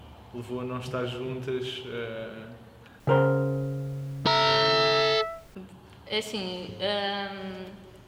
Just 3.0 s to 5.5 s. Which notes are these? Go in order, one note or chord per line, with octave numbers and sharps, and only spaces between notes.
C#3 A#4 C5
A4 E5 A#5